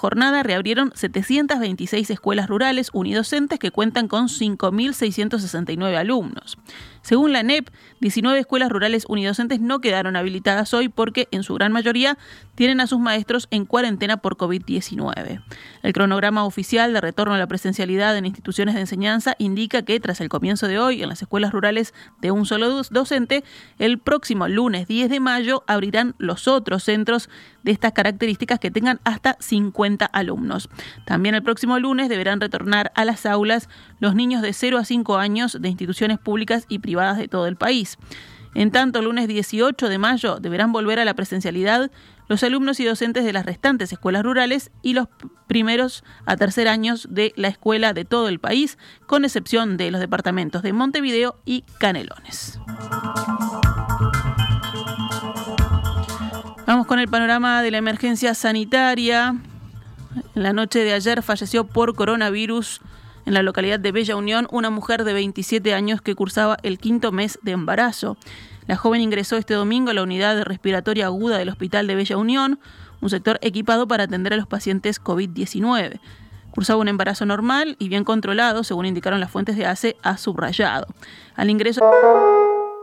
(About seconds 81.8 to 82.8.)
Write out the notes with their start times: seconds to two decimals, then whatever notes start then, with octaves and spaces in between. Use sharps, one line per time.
81.81 A3
81.92 B4
82.03 A#3
82.14 G#4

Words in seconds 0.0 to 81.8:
jornada reabrieron 726 escuelas rurales unidocentes que cuentan con 5.669 alumnos. Según la NEP, 19 escuelas rurales unidocentes no quedaron habilitadas hoy porque, en su gran mayoría, tienen a sus maestros en cuarentena por COVID-19. El cronograma oficial de retorno a la presencialidad en instituciones de enseñanza indica que, tras el comienzo de hoy en las escuelas rurales de un solo docente, el próximo lunes 10 de mayo abrirán los otros centros de estas características que tengan hasta 50 alumnos. También el próximo lunes deberán retornar a las aulas los niños de 0 a 5 años de instituciones públicas y privadas de todo el país. En tanto, el lunes 18 de mayo deberán volver a la presencialidad los alumnos y docentes de las restantes escuelas rurales y los primeros a tercer años de la escuela de todo el país, con excepción de los departamentos de Montevideo y Canelones. Vamos con el panorama de la emergencia sanitaria. En la noche de ayer falleció por coronavirus en la localidad de Bella Unión una mujer de 27 años que cursaba el quinto mes de embarazo. La joven ingresó este domingo a la unidad respiratoria aguda del Hospital de Bella Unión, un sector equipado para atender a los pacientes COVID-19. Cursaba un embarazo normal y bien controlado, según indicaron las fuentes de ACE, a subrayado. Al ingreso